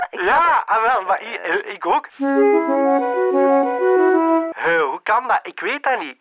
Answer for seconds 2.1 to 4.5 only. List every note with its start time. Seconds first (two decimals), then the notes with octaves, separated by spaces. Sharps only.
2.19 C#4
2.35 G#4
2.51 E4
2.67 C#4
2.84 F#5
3.00 B4
3.15 F#4
3.32 C#4
3.48 F#5
3.64 B4
3.80 F#4
3.96 E4
4.13 E4
4.29 E5